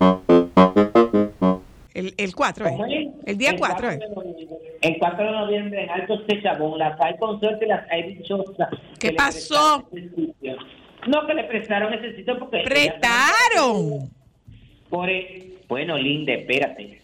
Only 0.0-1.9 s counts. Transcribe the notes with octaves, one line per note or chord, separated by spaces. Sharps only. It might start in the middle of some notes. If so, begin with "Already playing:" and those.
F#2
F2
F#2
G#2
A#2
G#2
F#2